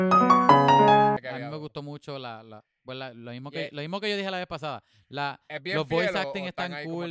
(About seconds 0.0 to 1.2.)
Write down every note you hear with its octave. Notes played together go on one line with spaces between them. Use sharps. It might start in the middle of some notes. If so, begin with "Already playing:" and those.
Already playing: F#3
D#6
B3
C#6
C#3 B5
A#5
G#3
G#5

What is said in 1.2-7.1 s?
A mí me gustó mucho la, la, pues, la- lo, mismo que, es- lo mismo que yo dije la vez pasada. La, Es bien Los voice o- acting o están ahí como cool.